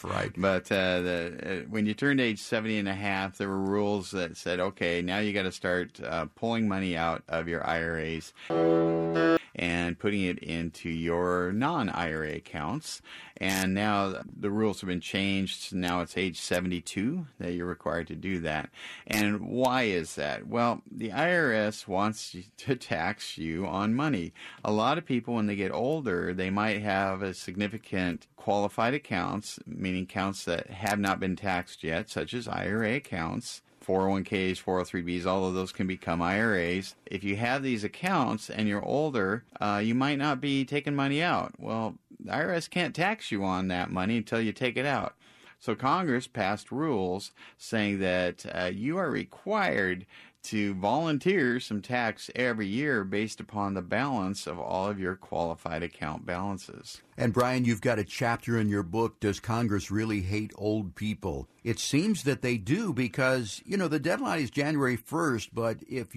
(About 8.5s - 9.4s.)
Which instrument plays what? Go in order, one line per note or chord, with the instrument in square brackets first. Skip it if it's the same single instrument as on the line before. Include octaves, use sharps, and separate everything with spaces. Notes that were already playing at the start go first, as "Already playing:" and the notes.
Already playing: [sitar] E2 [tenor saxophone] E3
[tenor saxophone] E3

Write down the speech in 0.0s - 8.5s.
right. But uh, the, uh, when you turned age 70 and a half, there were rules that said, okay, now you got to start uh, pulling money out of your IRAs